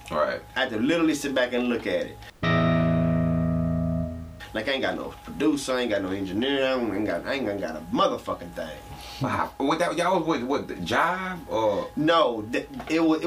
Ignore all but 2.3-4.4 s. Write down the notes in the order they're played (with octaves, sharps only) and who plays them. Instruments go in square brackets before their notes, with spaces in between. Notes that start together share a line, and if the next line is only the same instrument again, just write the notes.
[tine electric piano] A1 E2 D#5 E5 D6 A#6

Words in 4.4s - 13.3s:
Like I ain't got no producer, I ain't got no engineer, I ain't got, I ain't got a motherfucking thing. How, with that, y'all was with what the Jive or No, th- it was it